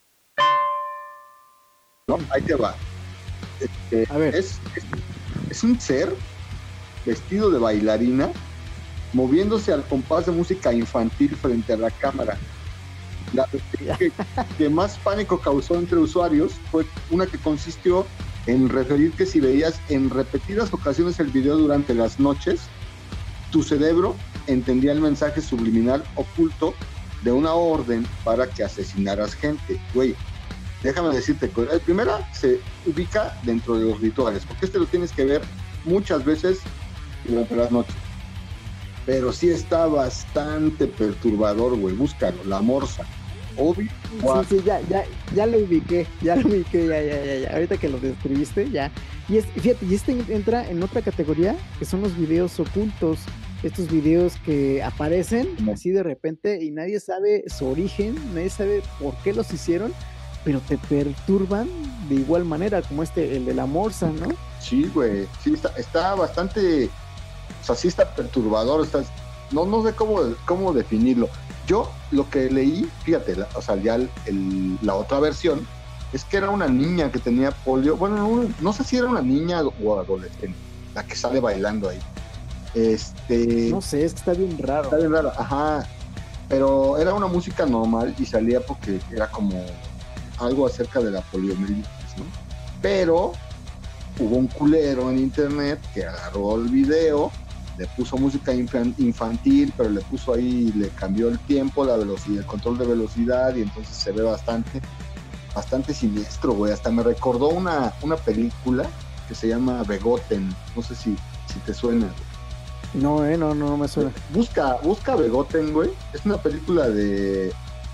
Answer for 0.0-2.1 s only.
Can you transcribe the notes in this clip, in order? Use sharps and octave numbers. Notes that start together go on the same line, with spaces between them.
D5 C6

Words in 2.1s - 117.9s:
No, ahí te va. Este, A ver. Es, es, es un ser vestido de bailarina moviéndose al compás de música infantil frente a la cámara. La que, que más pánico causó entre usuarios fue una que consistió en referir que si veías en repetidas ocasiones el video durante las noches, tu cerebro entendía el mensaje subliminal oculto de una orden para que asesinaras gente. Güey, déjame decirte la primera se ubica dentro de los rituales, porque este lo tienes que ver muchas veces durante las noches. Pero sí está bastante perturbador, güey. Búscalo, la morsa. Obvio. Sí, sí, ya, ya, ya lo ubiqué, ya lo ubiqué, ya, ya, ya, ya. Ahorita que lo describiste, ya. Y es, fíjate, y este entra en otra categoría, que son los videos ocultos. Estos videos que aparecen así de repente y nadie sabe su origen, nadie sabe por qué los hicieron, pero te perturban de igual manera, como este, el de la morsa, ¿no? Sí, güey. Sí, está, está bastante. O sea, sí está perturbador. No, no sé cómo, cómo definirlo. Yo lo que leí, fíjate, o sea, ya el, la otra versión es que era una niña que tenía polio. Bueno, no, no, sé si era una niña o adolescente, la que sale bailando ahí. Este. No sé, es que está bien raro. Está bien raro, ajá. Pero era una música normal y salía porque era como algo acerca de la poliomielitis, ¿no? Pero hubo un culero en internet que agarró el video, le puso música infantil, pero le puso ahí, le cambió el tiempo, la velocidad, el control de velocidad y entonces se ve bastante, bastante siniestro, güey. Hasta me recordó una, una película que se llama Begoten, no sé si, si te suena. No, eh, no, no, no me suena. Busca, busca Begoten, güey. Es una película de,